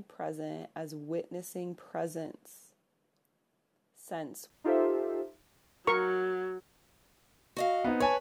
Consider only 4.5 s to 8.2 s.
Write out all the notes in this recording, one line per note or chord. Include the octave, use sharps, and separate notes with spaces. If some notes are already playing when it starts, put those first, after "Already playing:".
D#4 F4 G4 A4 C5 E5
F#3 A#4 C#6
F#4 D#5 F5
B3 C4 D#4
B4 C#5 G#5 A5